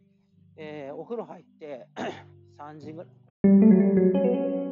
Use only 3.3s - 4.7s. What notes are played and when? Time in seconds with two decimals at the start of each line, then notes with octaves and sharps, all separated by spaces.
3.44 G3
3.62 A3
3.71 F#3
3.80 G3
3.97 F#3
4.15 C#4
4.24 B3
4.34 C#4